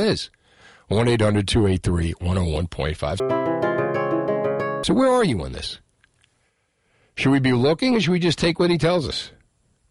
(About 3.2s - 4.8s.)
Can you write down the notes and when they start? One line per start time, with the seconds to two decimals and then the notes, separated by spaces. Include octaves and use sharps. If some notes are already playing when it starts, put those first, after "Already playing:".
Already playing: C3
3.29 C4 E4
3.46 E3
3.62 G#3 F4
3.78 C#3
3.94 C4 C#5
4.11 E3
4.28 G#3
4.44 C#3
4.60 C#5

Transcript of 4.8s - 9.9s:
So where are you on this? Should we be looking, or should we just take what he tells us?